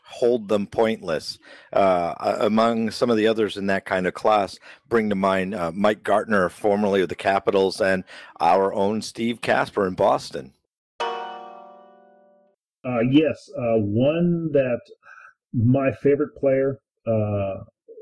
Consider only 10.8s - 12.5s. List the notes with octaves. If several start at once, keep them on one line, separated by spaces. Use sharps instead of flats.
F3 G3 A#3 F#4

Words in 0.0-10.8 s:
hold them pointless. Uh, among some of the others in that kind of class, bring to mind uh, Mike Gartner, formerly of the Capitals, and our own Steve Kasper in Boston.